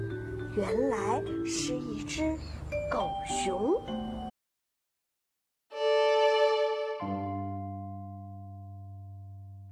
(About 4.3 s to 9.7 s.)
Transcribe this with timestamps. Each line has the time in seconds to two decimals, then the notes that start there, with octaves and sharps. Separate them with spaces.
5.73 A4 D5
7.00 G2 F5 C6